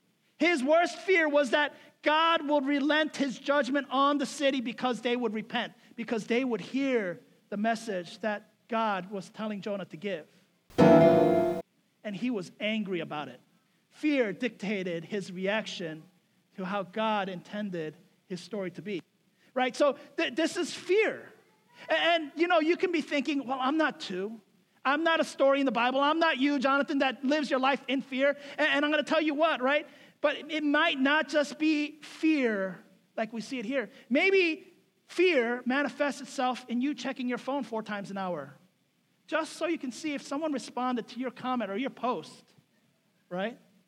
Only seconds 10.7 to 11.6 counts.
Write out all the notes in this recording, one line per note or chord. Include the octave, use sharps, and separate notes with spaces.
D#3 E3 F#3 A#3 D4 E4
F4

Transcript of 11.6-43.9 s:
And he was angry about it. Fear dictated his reaction to how God intended his story to be. Right? So th- this is fear. And, you know, you can be thinking, well, I'm not two. I'm not a story in the Bible. I'm not you, Jonathan, that lives your life in fear. And, and I'm going to tell you what, right? But it might not just be fear like we see it here. Maybe fear manifests itself in you checking your phone four times an hour, just so you can see if someone responded to your comment or your post, right?